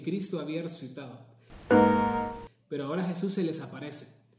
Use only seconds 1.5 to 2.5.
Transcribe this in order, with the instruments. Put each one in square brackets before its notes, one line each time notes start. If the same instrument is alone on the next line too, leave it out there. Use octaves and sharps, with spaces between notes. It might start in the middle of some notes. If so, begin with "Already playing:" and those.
[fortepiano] G#2 A#3 D#4 [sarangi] A#4 [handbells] B4